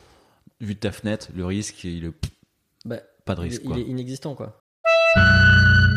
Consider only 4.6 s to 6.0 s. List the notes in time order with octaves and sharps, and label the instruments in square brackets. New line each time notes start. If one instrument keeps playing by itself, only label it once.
[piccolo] E5
[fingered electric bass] B1 F#2 G#3 [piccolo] F#6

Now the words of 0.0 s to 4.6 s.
vu de ta fenêtre, le risque, il est bah, pas de risque. Il, est inexistant, quoi.